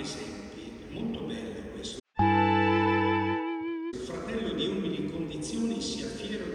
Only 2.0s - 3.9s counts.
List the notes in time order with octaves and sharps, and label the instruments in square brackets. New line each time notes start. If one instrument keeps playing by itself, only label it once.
[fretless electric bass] G2 [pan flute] E4 [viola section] A4 B4 A5 [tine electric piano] G#5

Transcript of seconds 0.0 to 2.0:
esempi, molto bello questo,